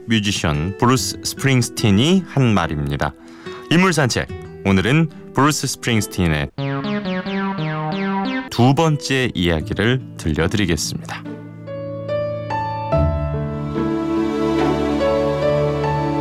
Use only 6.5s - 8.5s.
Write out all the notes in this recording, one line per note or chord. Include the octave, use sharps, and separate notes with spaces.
C#3
G#3
F#3
G3
D#3
G3
C4